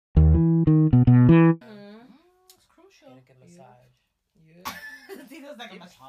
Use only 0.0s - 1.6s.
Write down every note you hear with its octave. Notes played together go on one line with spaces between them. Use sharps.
D#2
E3
D#3
B2
B2
E3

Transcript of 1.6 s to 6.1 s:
Mm, it's crucial. Get a good massage. Yeah. Tito's like a Even-